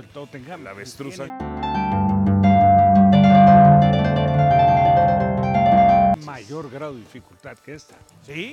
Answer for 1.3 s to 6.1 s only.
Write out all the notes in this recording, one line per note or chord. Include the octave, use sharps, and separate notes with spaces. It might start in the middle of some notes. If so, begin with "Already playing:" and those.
Already playing: C4 G5
D2
C4
A5
G3 G5
G2
G2
G2
G3 F5
G2
G3
G3
D3 D5
F5
D3 D5
F2 C5
D3
C4 D5
D5
A3
C5
F2 D5
D5
D3 F5
C3 G5
A5
C2 G5
F5
C2 D5
C5
C3
C5
C3 C5
C3
G5
A3 F5
D5
C2
F5
C4 G5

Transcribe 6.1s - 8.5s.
Sánchez. mayor grado de dificultad que esta. ¿sí?